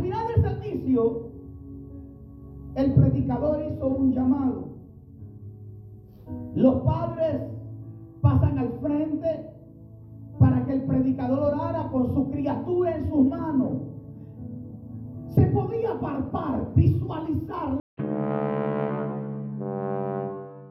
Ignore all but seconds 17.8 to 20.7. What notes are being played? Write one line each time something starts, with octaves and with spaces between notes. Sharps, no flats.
D2 C#3 G#3 D#4
G2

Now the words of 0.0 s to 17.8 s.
final del servicio el predicador hizo un llamado. Los padres pasan al frente para que el predicador orara con su criatura en sus manos. Se podía palpar, visualizar